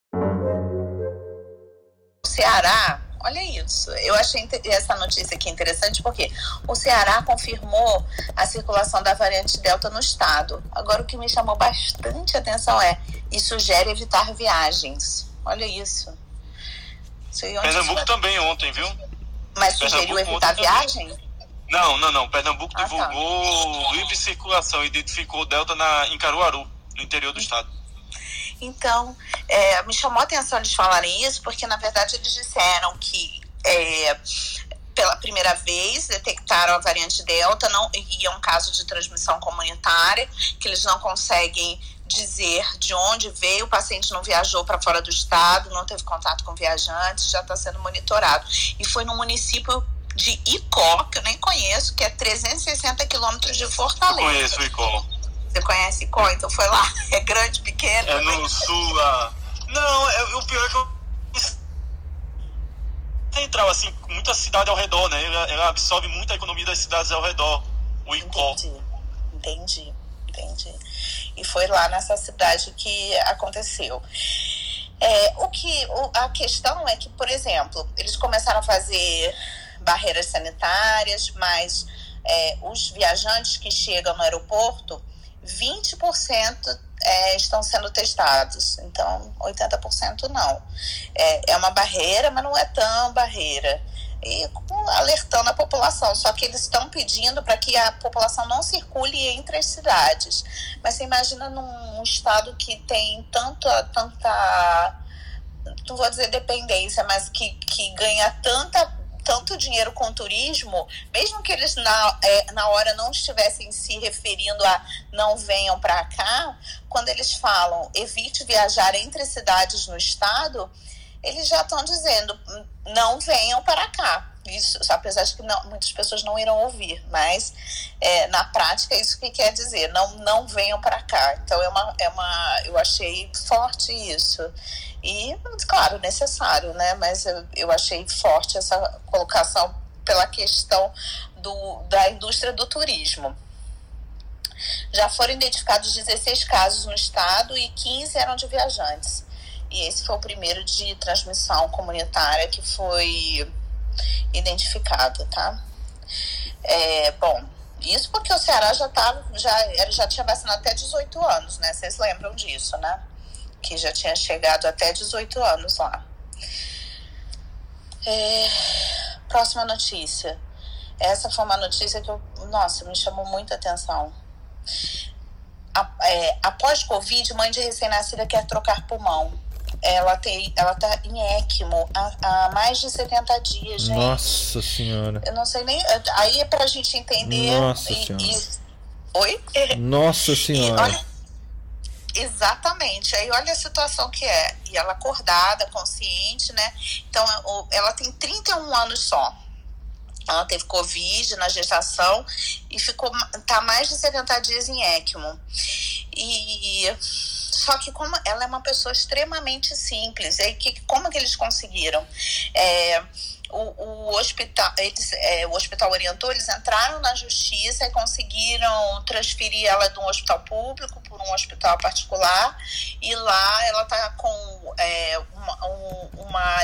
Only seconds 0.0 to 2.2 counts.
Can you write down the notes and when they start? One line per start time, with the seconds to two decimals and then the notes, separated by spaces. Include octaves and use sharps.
0.13 F#2 A4
0.21 G2
0.30 F#2
0.41 C5 D#5
0.70 F#4
0.97 A4 C5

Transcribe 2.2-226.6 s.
Ceará Olha isso. Eu achei essa notícia aqui interessante porque o Ceará confirmou a circulação da variante Delta no estado. Agora, o que me chamou bastante atenção é: isso sugere evitar viagens. Olha isso. Pernambuco vai... também ontem, viu? Mas sugeriu evitar viagem? Também. Não, não, não. Pernambuco ah, tá. divulgou tá. livre circulação, identificou Delta na, em Caruaru, no interior do estado. Então, é, me chamou a atenção eles falarem isso, porque na verdade eles disseram que é, pela primeira vez detectaram a variante Delta, não, e é um caso de transmissão comunitária, que eles não conseguem dizer de onde veio, o paciente não viajou para fora do estado, não teve contato com viajantes, já está sendo monitorado. E foi no município de Icó, que eu nem conheço, que é 360 quilômetros de Fortaleza. Eu conheço Icó. Você conhece Icó, então foi lá. É grande, pequeno? É no sul lá. Não, é, o pior é que eu central, assim, muita cidade ao redor, né? Ela, ela, absorve muita economia das cidades ao redor, o Icó. Entendi, entendi, entendi. E foi lá nessa cidade que aconteceu. É, o que o, a questão é que, por exemplo, eles começaram a fazer barreiras sanitárias, mas é, os viajantes que chegam no aeroporto 20% é, estão sendo testados, então 80% não. É, é uma barreira, mas não é tão barreira. E alertando a população, só que eles estão pedindo para que a população não circule entre as cidades. Mas você imagina num estado que tem tanta, tanta não vou dizer dependência, mas que, que ganha tanta tanto dinheiro com turismo, mesmo que eles na, é, na hora não estivessem se referindo a não venham para cá, quando eles falam evite viajar entre cidades no estado, eles já estão dizendo não venham para cá. Isso, apesar de que não, muitas pessoas não irão ouvir, mas é, na prática é isso que quer dizer, não, não venham para cá. Então é uma, é uma, eu achei forte isso. E, claro, necessário, né? Mas eu, eu achei forte essa colocação pela questão do, da indústria do turismo. Já foram identificados 16 casos no estado e 15 eram de viajantes. E esse foi o primeiro de transmissão comunitária que foi identificado, tá? É, bom, isso porque o Ceará já tava, já, já tinha vacinado até 18 anos, né? Vocês lembram disso, né? Que já tinha chegado até 18 anos lá. É, próxima notícia. Essa foi uma notícia que, eu, nossa, me chamou muita atenção. A, é, após Covid, mãe de recém-nascida quer trocar pulmão ela tem, ela tá em ECMO há, há, mais de 70 dias, gente. Nossa senhora. Eu não sei nem. Aí é pra gente entender. Nossa e, senhora. E, oi? Nossa senhora. Olha, exatamente. Aí olha a situação que é. E ela acordada, consciente, né? Então ela tem 31 anos só. Ela teve Covid na gestação e ficou tá mais de 70 dias em ECMO. E só que como ela é uma pessoa extremamente simples, aí que como que eles conseguiram? É, o, o hospital, eles, é, o hospital orientou, eles entraram na justiça e conseguiram transferir ela de um hospital público para um hospital particular e lá ela está com é, uma, um, uma